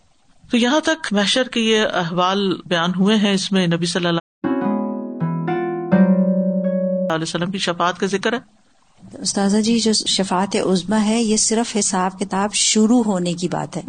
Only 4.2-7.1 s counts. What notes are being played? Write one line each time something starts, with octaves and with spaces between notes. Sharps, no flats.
C4 C#4 E4 F#4
G#3 B3
E3
F4 F#5 A6 D7 E7
F#3 G3 A#4 C5 D5
C#5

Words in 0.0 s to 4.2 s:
تو یہاں تک محشر کے یہ احوال بیان ہوئے ہیں۔ اس میں نبی صلی اللہ